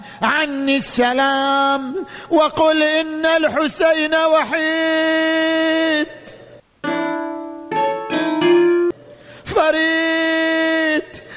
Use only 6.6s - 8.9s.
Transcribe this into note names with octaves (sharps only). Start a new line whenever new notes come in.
D4 E4
A4 C#5
D#4 E4 G#5
F4 D5 G#5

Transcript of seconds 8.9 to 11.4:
فريد.